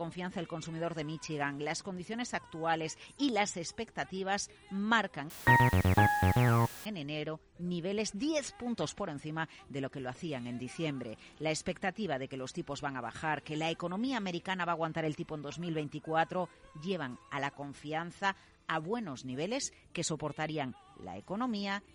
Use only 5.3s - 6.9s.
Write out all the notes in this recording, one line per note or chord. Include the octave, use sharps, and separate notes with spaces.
B2 A#5 A#6
B2
F#2
F#2
G#2 G#5 G#6
F#2
B2
A#2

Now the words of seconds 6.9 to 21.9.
en enero niveles 10 puntos por encima de lo que lo hacían en diciembre. La expectativa de que los tipos van a bajar, que la economía americana va a aguantar el tipo en 2024, llevan a la confianza a buenos niveles que soportarían la economía